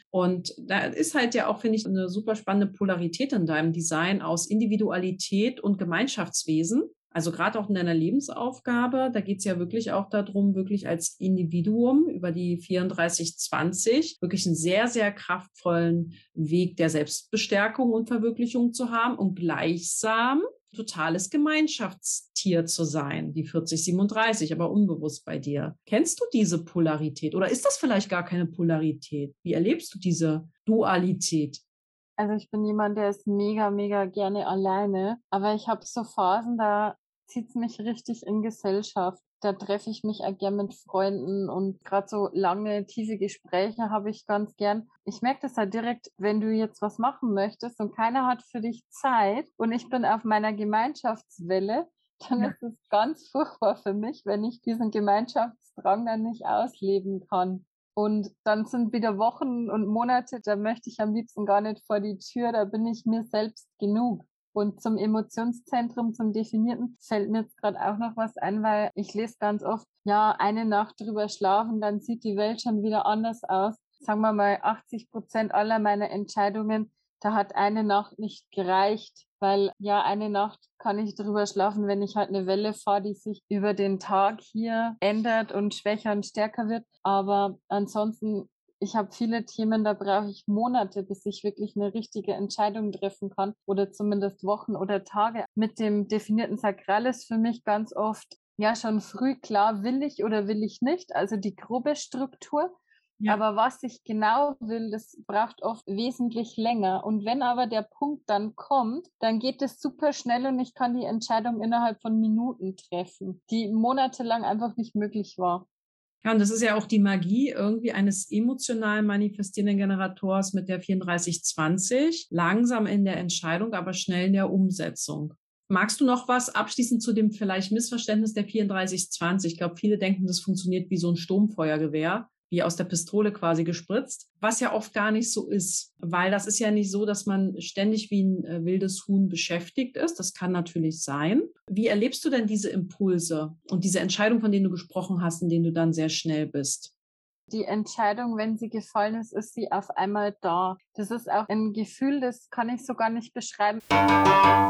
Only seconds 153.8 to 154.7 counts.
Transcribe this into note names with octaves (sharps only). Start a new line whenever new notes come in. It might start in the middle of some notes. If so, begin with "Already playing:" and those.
G2
G2
G3
G2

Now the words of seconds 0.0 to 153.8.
Und da ist halt ja auch, finde ich, eine super spannende Polarität in deinem Design aus Individualität und Gemeinschaftswesen. Also gerade auch in deiner Lebensaufgabe, da geht's ja wirklich auch darum, wirklich als Individuum über die 3420 wirklich einen sehr, sehr kraftvollen Weg der Selbstbestärkung und Verwirklichung zu haben und gleichsam totales Gemeinschaftstier zu sein, die 4037, aber unbewusst bei dir. Kennst du diese Polarität oder ist das vielleicht gar keine Polarität? Wie erlebst du diese Dualität? Also ich bin jemand, der ist mega, mega gerne alleine, aber ich habe so Phasen, da zieht's mich richtig in Gesellschaft. Da treffe ich mich auch gern mit Freunden und gerade so lange, tiefe Gespräche habe ich ganz gern. Ich merke das halt direkt, wenn du jetzt was machen möchtest und keiner hat für dich Zeit und ich bin auf meiner Gemeinschaftswelle, dann ist es ganz furchtbar für mich, wenn ich diesen Gemeinschaftsdrang dann nicht ausleben kann. Und dann sind wieder Wochen und Monate, da möchte ich am liebsten gar nicht vor die Tür, da bin ich mir selbst genug. Und zum Emotionszentrum, zum Definierten, fällt mir jetzt gerade auch noch was ein, weil ich lese ganz oft, ja, eine Nacht drüber schlafen, dann sieht die Welt schon wieder anders aus. Sagen wir mal, 80 Prozent aller meiner Entscheidungen, da hat eine Nacht nicht gereicht, weil ja, eine Nacht kann ich drüber schlafen, wenn ich halt eine Welle fahre, die sich über den Tag hier ändert und schwächer und stärker wird. Aber ansonsten ich habe viele Themen, da brauche ich Monate, bis ich wirklich eine richtige Entscheidung treffen kann oder zumindest Wochen oder Tage. Mit dem definierten Sakral ist für mich ganz oft ja schon früh klar, will ich oder will ich nicht, also die grobe Struktur. Ja. Aber was ich genau will, das braucht oft wesentlich länger. Und wenn aber der Punkt dann kommt, dann geht es super schnell und ich kann die Entscheidung innerhalb von Minuten treffen, die monatelang einfach nicht möglich war. Ja, und das ist ja auch die Magie irgendwie eines emotional manifestierenden Generators mit der 3420. Langsam in der Entscheidung, aber schnell in der Umsetzung. Magst du noch was abschließend zu dem vielleicht Missverständnis der 3420? Ich glaube, viele denken, das funktioniert wie so ein Sturmfeuergewehr wie aus der Pistole quasi gespritzt, was ja oft gar nicht so ist, weil das ist ja nicht so, dass man ständig wie ein äh, wildes Huhn beschäftigt ist. Das kann natürlich sein. Wie erlebst du denn diese Impulse und diese Entscheidung, von denen du gesprochen hast, in denen du dann sehr schnell bist? die Entscheidung, wenn sie gefallen ist, ist sie auf einmal da. Das ist auch ein Gefühl, das kann ich so gar nicht beschreiben.